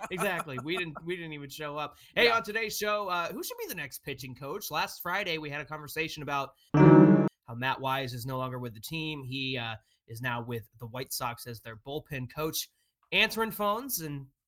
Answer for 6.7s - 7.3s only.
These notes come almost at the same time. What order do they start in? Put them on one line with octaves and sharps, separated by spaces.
D3 D#4 F#3 G3 E3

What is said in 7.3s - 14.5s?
how Matt Wise is no longer with the team. He uh, is now with the White Sox as their bullpen coach, answering phones. And